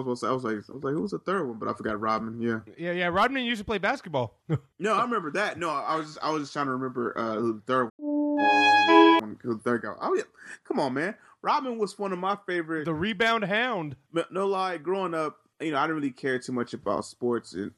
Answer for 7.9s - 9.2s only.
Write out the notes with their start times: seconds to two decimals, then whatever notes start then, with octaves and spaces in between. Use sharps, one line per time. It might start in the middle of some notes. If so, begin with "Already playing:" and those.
8.01 D4
8.39 G#2 G#5
8.88 E4 G#4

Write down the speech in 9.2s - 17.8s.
one, who the third guy. Oh yeah, come on, man. Rodman was one of my favorite. the rebound hound no lie, growing up, you know, I didn't really care too much about sports and